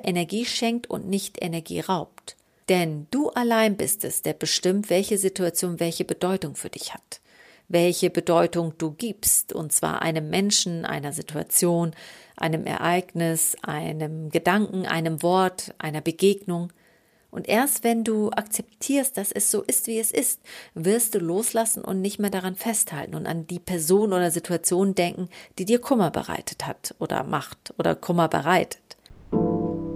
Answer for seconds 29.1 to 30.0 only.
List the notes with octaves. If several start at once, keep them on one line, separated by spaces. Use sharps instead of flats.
G2 E3 F3 A3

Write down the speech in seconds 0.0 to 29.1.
Energie schenkt und nicht Energie raubt. Denn du allein bist es, der bestimmt, welche Situation welche Bedeutung für dich hat welche Bedeutung du gibst, und zwar einem Menschen, einer Situation, einem Ereignis, einem Gedanken, einem Wort, einer Begegnung. Und erst wenn du akzeptierst, dass es so ist, wie es ist, wirst du loslassen und nicht mehr daran festhalten und an die Person oder Situation denken, die dir Kummer bereitet hat oder macht oder Kummer bereitet.